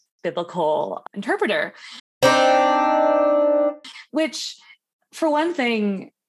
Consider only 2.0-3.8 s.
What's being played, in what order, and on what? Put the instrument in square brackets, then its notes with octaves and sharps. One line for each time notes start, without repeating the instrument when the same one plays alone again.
[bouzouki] C4 D4 D#4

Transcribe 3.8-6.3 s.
which, for one thing,